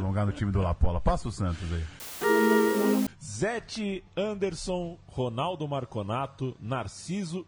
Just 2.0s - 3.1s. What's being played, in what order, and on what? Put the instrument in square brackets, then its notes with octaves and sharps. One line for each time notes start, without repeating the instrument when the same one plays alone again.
[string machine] A3 [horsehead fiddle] E4 A#4 [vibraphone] G4 G#4 D6
[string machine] G#3 C4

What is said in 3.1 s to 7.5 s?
Zete, Anderson, Ronaldo Marconato, Narciso